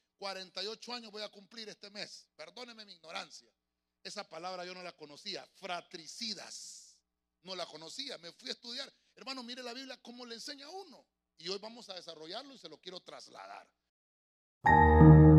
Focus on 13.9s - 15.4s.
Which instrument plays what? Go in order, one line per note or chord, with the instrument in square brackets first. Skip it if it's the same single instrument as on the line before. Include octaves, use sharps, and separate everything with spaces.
[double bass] D#2 [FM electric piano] G#5 A5 A#6
[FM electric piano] D#3